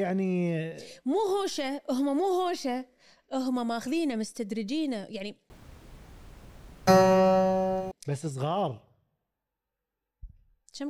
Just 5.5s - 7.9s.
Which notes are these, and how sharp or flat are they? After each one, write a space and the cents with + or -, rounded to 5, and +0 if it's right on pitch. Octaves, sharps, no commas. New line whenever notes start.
F#3 +30